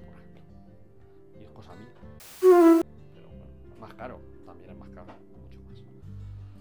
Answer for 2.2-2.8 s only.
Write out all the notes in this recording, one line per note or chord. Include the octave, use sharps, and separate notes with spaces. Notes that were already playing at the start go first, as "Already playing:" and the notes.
F#4
F4
E4